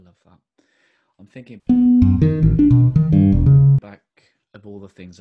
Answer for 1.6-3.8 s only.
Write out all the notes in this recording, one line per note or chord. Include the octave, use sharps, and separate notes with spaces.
B3
F#2
D#3
A1
D4
B2
D#3
G2
E1
C#3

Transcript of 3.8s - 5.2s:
back of all the things